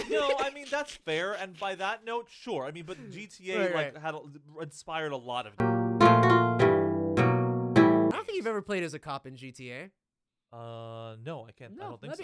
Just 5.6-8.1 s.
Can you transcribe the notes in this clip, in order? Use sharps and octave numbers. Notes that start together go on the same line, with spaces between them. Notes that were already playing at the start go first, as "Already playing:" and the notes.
Already playing: A#2 F#3 A#3 G4
A#2 F3 A3 F4
F#4
F4
G2 E3 G3
B2 F#3 A#3
A2 E3 G3 E4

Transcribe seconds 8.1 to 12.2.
I don't think you've ever played as a cop in GTA. Uh, no, I can't. I No, don't think that'd so.